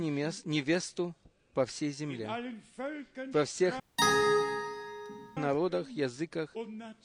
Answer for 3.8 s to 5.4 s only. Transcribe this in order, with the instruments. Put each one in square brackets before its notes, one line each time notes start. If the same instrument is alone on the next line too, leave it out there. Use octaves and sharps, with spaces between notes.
[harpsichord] G#4 A#5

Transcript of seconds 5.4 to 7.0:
народах, языках